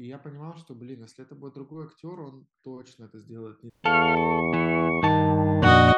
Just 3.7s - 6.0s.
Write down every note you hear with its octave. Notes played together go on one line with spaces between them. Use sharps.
E2 A4 F5 C#6 F6
C#6
E3
G2 D#3 A5
F2 A#2 D4 F#4 D#5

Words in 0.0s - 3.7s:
И я понимал, что, блин, если это будет другой актер, он точно это сделает не